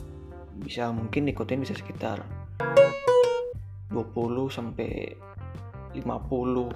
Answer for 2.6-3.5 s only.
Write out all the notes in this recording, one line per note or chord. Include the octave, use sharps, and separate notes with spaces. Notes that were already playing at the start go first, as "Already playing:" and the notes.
Already playing: C#3 E3 A#3
C#5
B4
A#4